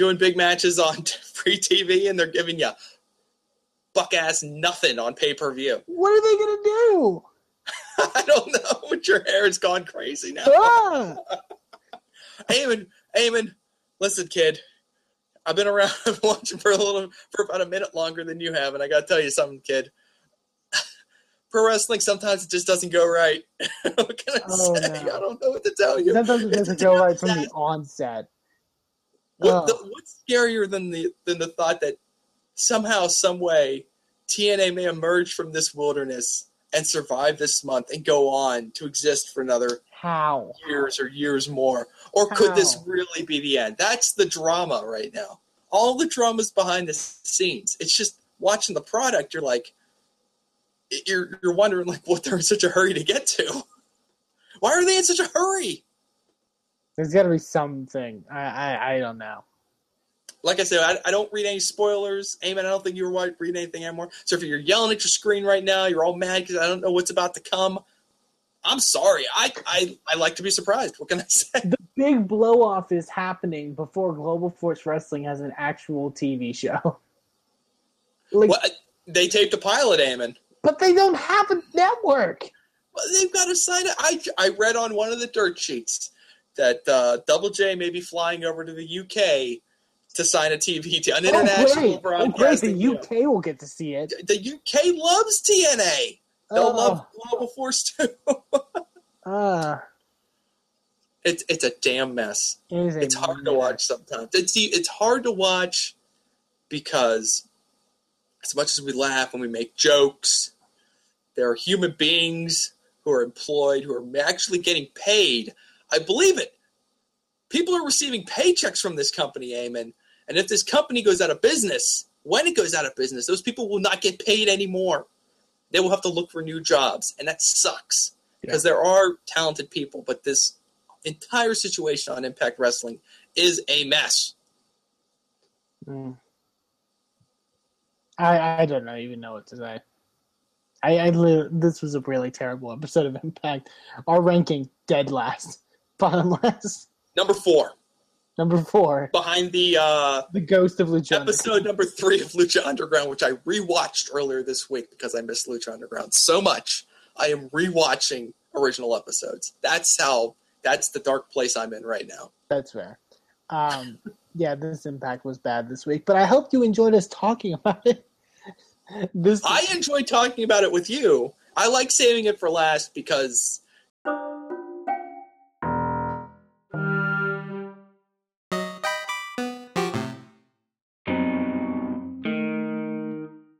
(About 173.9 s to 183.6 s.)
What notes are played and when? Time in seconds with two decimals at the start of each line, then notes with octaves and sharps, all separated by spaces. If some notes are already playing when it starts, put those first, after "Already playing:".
174.05 D4 E4 C5 D5 D6 D#6
174.50 C#4 F4
174.87 C#4 F5 G5
175.62 E1
176.74 D#3 G3 F6
178.52 F#3 D#5
178.83 D#5 G5 B5
179.08 B5 D6
179.38 B3
179.76 F3 F#4 G4
179.94 A2 C3
181.07 F#2 B2 G3 C4 D#4
182.25 D#3 A3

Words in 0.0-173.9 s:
doing big matches on free TV and they're giving you buck ass nothing on pay per view. What are they gonna do? I don't know. But your hair has gone crazy now. Ah! Eamon, Eamon, listen, kid. I've been around I've been watching for a little for about a minute longer than you have, and I got to tell you something, kid. Pro wrestling sometimes it just doesn't go right. what can I Oh, say? no. I don't know what to tell you. Sometimes it doesn't go right from the onset. What Oh. the, what's scarier than the than the thought that somehow, some way, TNA may emerge from this wilderness and survive this month and go on to exist for another How? years or years more? Or could this really be the end? That's the drama right now. All the drama's behind the scenes. It's just watching the product. You're like, you're you're wondering like what they're in such a hurry to get to. Why are they in such a hurry? There's got to be something. I, I I don't know. Like I said, I, I don't read any spoilers. Amen. I don't think you're wa- reading anything anymore. So if you're yelling at your screen right now, you're all mad because I don't know what's about to come. I'm sorry. I, I I like to be surprised. What can I say? The big blow off is happening before Global Force Wrestling has an actual TV show. Like, Well, they taped the pilot, Eamon. but they don't have a network. Well, they've got to sign it. I, I read on one of the dirt sheets that uh, Double J may be flying over to the UK to sign a TV deal, an Oh, international great. Oh, great. The deal. UK will get to see it. The UK loves TNA. They'll Oh. love Global Force too. Uh, it's it's a damn mess. it a It's hard to watch sometimes. It's it's hard to watch because as much as we laugh and we make jokes, there are human beings who are employed who are actually getting paid. I believe it. People are receiving paychecks from this company, Eamon. And if this company goes out of business, when it goes out of business, those people will not get paid anymore. They will have to look for new jobs, and that sucks because there are talented people, but this entire situation on Impact Wrestling is a mess. Mm. I I don't know, even know what to say. I, I li- this was a really terrible episode of Impact. Our ranking dead last, bottom last, Number four, number four, behind the uh, the Ghost of Lucha. episode number three of Lucha Underground, which I rewatched earlier this week because I missed Lucha Underground so much. I am rewatching original episodes. That's how. That's the dark place I'm in right now. That's fair. Um, yeah, this Impact was bad this week, but I hope you enjoyed us talking about it. this I enjoy talking about it with you. I like saving it for last because